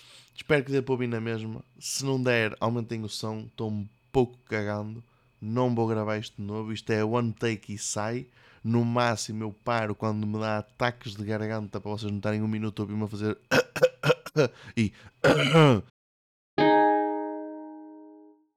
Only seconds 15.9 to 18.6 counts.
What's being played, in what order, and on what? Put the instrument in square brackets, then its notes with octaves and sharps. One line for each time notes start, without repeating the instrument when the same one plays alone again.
[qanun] D#4 G#4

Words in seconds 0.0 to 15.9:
Espero que dê para ouvir na mesma. Se não der, aumentem o som. Estou um pouco cagando. Não vou gravar isto de novo. Isto é one take e sai. No máximo eu paro quando me dá ataques de garganta para vocês não estarem um minuto a ouvir-me a fazer e